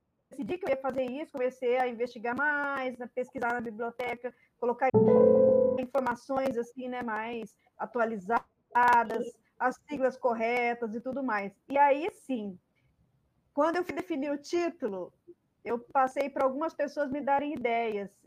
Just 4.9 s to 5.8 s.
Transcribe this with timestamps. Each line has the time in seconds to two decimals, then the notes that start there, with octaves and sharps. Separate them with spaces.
4.93 B2 F#3 A3 A4
5.08 B4
5.16 C5
5.22 B4
5.35 C5
5.49 B4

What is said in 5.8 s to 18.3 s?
informações assim, né, mais atualizadas, as siglas corretas e tudo mais. E aí sim, quando eu fui definir o título, eu passei para algumas pessoas me darem ideias.